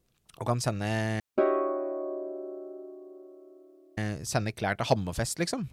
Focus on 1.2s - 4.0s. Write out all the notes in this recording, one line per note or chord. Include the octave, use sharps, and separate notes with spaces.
D4 E4 F#4 G4 C#5 D#5